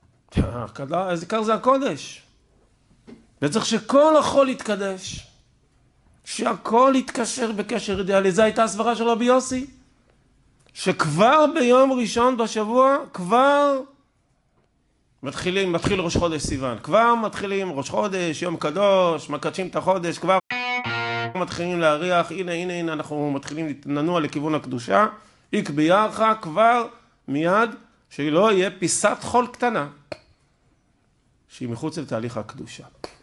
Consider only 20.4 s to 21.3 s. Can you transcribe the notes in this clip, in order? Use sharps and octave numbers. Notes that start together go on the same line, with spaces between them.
B3
A#2 A#3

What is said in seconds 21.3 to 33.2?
מתחילים להריח, הנה הנה הנה אנחנו מתחילים לנוע לכיוון הקדושה, איק ביערך, כבר מיד, שלא יהיה פיסת חול קטנה, שהיא מחוץ לתהליך הקדושה.